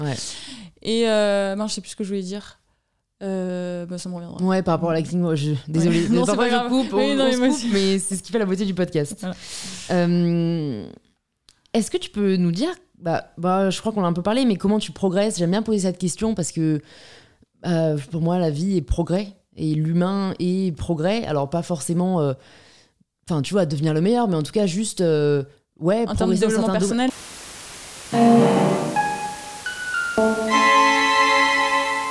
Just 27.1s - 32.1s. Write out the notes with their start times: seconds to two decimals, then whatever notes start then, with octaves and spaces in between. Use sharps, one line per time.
28.12 C#2 A#3
28.37 C3 D#3 F#3 G3
28.96 G#5
29.66 F#6
29.94 F6
30.18 A3
30.51 C#4 A4 C6 B6